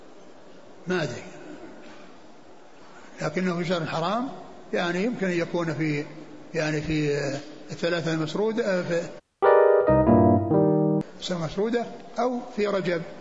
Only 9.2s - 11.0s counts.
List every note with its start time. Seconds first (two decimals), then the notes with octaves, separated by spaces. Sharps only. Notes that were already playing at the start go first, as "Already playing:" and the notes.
9.42 G4 G#4 A#4 B4 D5 D#5
9.87 C2 D#4 D#5
10.07 G2 A#2 A#3 E4
10.51 D#3 G3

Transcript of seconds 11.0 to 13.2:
السنة المسرودة أو في رجب